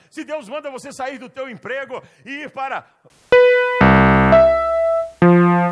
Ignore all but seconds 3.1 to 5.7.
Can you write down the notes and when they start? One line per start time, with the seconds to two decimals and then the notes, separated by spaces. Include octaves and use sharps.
3.32 B4
3.81 C2
4.32 E5
5.22 F3